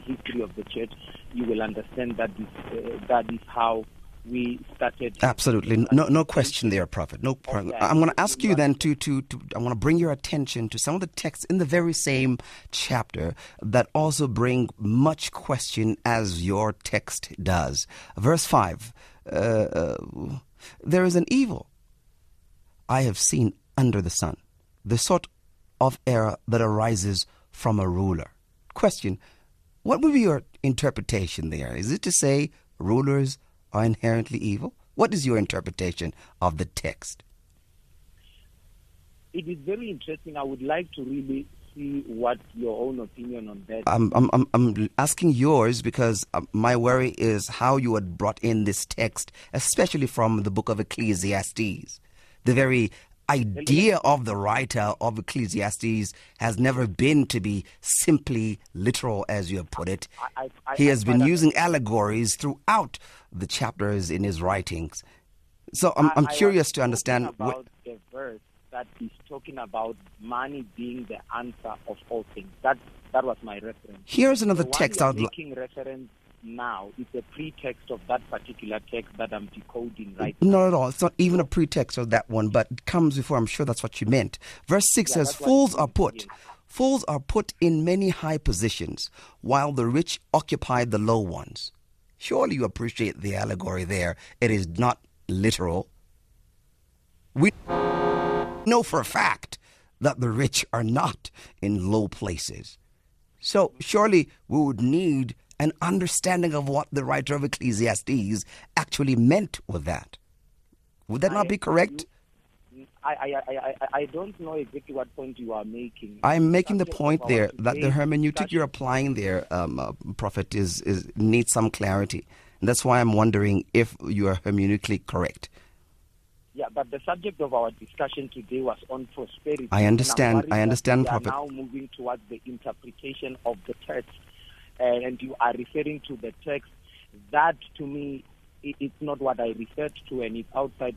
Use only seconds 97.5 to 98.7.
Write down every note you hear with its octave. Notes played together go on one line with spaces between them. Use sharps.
E2 C#3 F3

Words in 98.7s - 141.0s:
know for a fact that the rich are not in low places. So surely we would need an understanding of what the writer of Ecclesiastes actually meant with that. Would that not be correct? I, I, I, I don't know exactly what point you are making. I'm making the point there that the hermeneutic you're applying there, um, uh, Prophet, is, is needs some clarity. And that's why I'm wondering if you are hermeneutically correct. Yeah, but the subject of our discussion today was on prosperity. I understand. I understand, we Prophet. are now moving towards the interpretation of the text, eh, and you are referring to the text. That, to me, it's not what I referred to, and it's outside